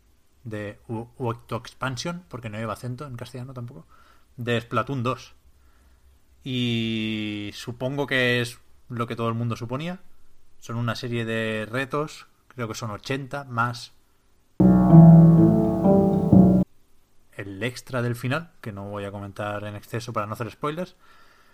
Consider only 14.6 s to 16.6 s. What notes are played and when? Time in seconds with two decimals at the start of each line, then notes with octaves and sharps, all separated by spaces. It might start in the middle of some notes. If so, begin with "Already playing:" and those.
Already playing: B1
14.90 E3
15.37 A2
15.84 G3
16.32 B1